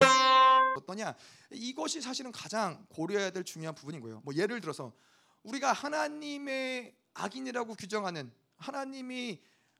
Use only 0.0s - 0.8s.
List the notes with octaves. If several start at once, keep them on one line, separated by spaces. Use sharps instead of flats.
C4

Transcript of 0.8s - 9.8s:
어떠냐 이것이 사실은 가장 고려해야 될 중요한 부분인 거예요. 뭐 예를 들어서 우리가 하나님의 악인이라고 규정하는 하나님이 어,